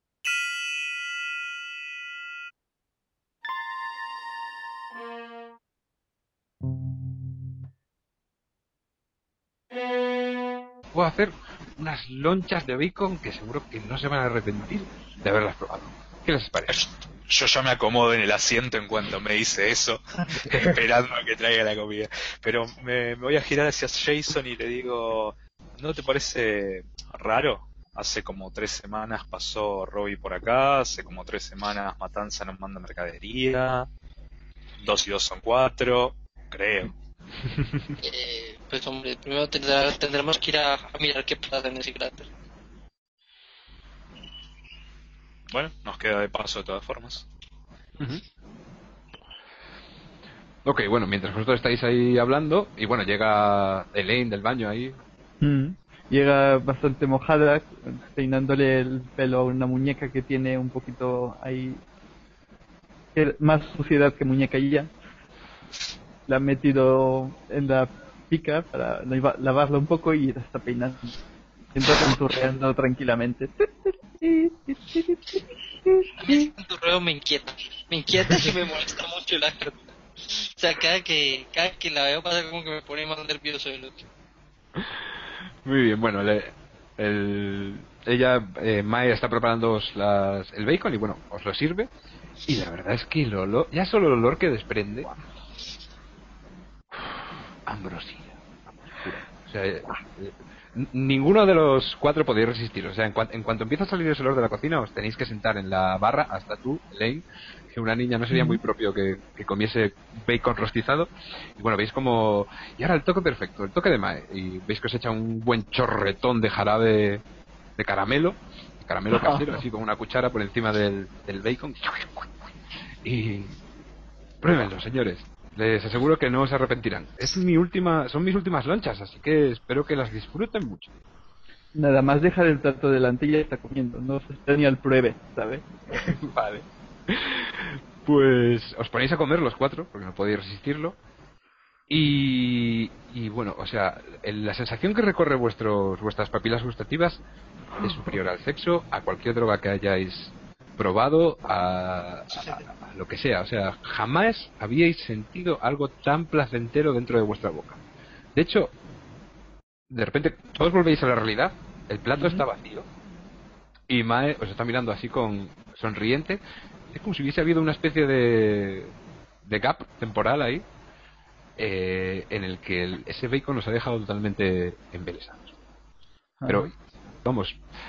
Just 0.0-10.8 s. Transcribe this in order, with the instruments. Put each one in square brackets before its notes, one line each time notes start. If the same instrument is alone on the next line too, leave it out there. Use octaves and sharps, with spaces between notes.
[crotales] F6 B6 D#7 E7 F#7
[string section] A#5 [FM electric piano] C6 A6
[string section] A#3
[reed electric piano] F#2 C3
[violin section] B3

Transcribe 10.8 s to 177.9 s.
puedo hacer unas lonchas de bacon que seguro que no se van a arrepentir de haberlas probado. ¿Qué les parece? Yo ya me acomodo en el asiento en cuanto me dice eso, esperando a que traiga la comida. Pero me, me voy a girar hacia Jason y le digo, ¿No te parece raro? Hace como tres semanas pasó Robbie por acá, hace como tres semanas Matanza nos manda mercadería, dos y dos son cuatro, creo. Eh, pues hombre, primero tendremos que ir a, mirar qué pasa en ese cráter. Bueno, nos queda de paso de todas formas. Ok, bueno, mientras vosotros estáis ahí hablando, y bueno, llega Elaine del baño ahí, Mm. Llega bastante mojada, peinándole el pelo a una muñeca que tiene un poquito ahí más suciedad que muñeca ya. La ha metido en la pica para lavarla un poco y la está peinando. Entonces canturreando tranquilamente. El canturreo me inquieta. Me inquieta y me molesta mucho la O sea, cada que, cada que la veo pasa como que me pone más nervioso el otro. Muy bien, bueno, el, ella, eh, Maya está preparando las, el bacon y bueno, os lo sirve. Y la verdad es que el olor, ya solo el olor que desprende. ambrosía. O sea, eh, ninguno de los cuatro podéis resistir. O sea, en, en, cuanto empieza a salir ese olor de la cocina, os tenéis que sentar en la barra, hasta tú, Lane, que una niña no sería muy propio que, comiese bacon rostizado. Y bueno, veis como... Y ahora el toque perfecto, el toque de Mae. Y veis que os echa un buen chorretón de jarabe de caramelo, caramelo casero, así con una cuchara por encima del, del bacon. Y, Pruébenlo, señores. Les aseguro que no se arrepentirán. Es mi última, son mis últimas lonchas, así que espero que las disfruten mucho. Nada más dejar el plato delante y ya está comiendo. No se está ni al pruebe, ¿sabes? vale. Pues os ponéis a comer los cuatro, porque no podéis resistirlo. Y, y bueno, o sea, el- la sensación que recorre vuestros, vuestras papilas gustativas es superior al sexo, a cualquier droga que hayáis probado, a, a- a lo que sea. O sea, jamás habíais sentido algo tan placentero dentro de vuestra boca. De hecho, de repente todos volvéis a la realidad, el plato está vacío y Mae os está mirando así con sonriente. Es como si hubiese habido una especie de, de gap temporal ahí eh, en el que el- ese bacon nos ha dejado totalmente embelesados. Pero, vamos,